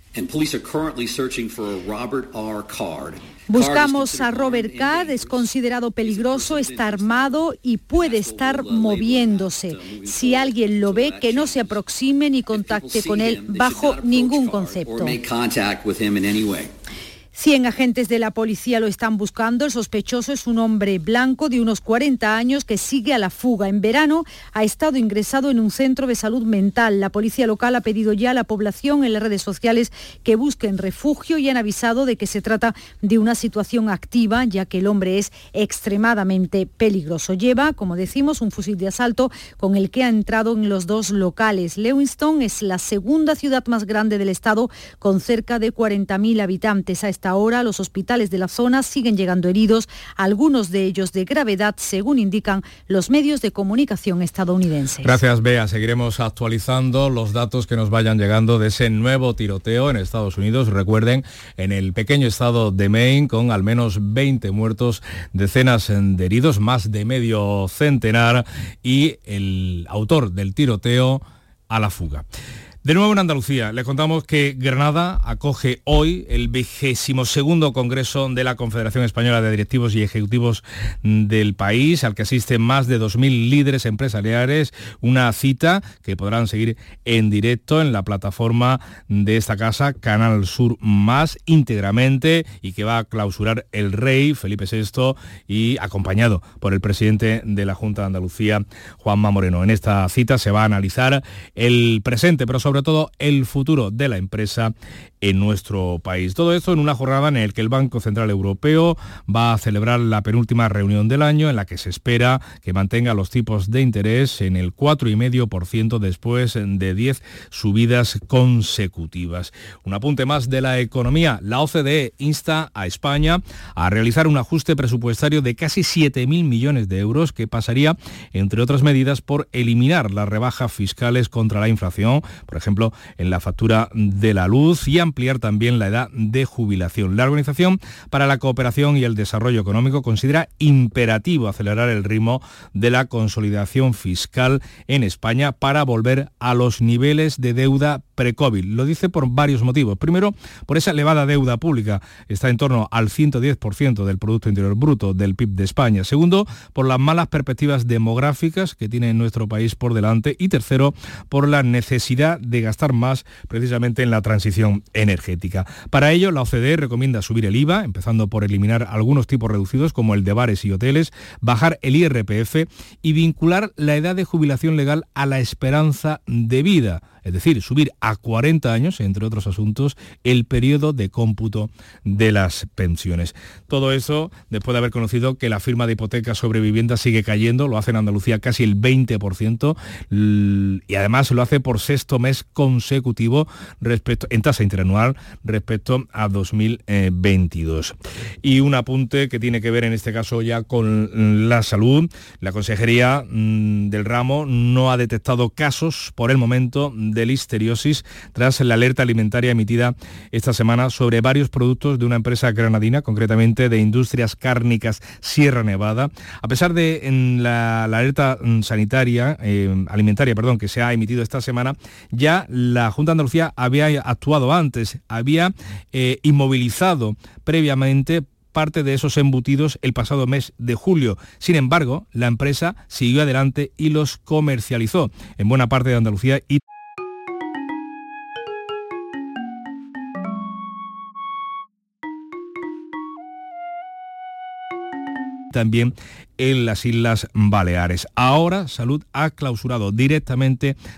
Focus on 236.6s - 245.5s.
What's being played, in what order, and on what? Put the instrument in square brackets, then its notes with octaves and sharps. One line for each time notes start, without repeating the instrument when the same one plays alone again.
[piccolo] G#5
[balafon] F#4 [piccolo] G#5
[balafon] F4 [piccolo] F#5
[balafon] D#4
[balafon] C#4 [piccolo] G#5
[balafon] D#4
A#4
G#4
G#4
F4
C#4
[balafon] A#3 [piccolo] F#5
[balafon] C#4
[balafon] C4 [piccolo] G#5
[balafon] F#3
[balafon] G#3 [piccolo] C#6
[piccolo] C#6
[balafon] D#4
F4
F4
D#4
[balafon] D#4 [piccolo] C#6
[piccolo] F5
F#5
F5
F#5
[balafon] F4
C#4
C#4
C4